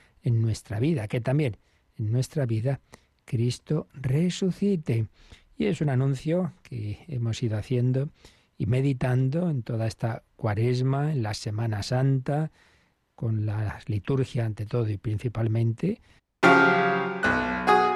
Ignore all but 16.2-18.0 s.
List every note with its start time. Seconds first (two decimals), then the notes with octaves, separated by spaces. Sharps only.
16.43 C#3 F3 F#3 G4 F5 F6
17.23 B1 F#6
17.67 F#4 G#4 G#5 D#6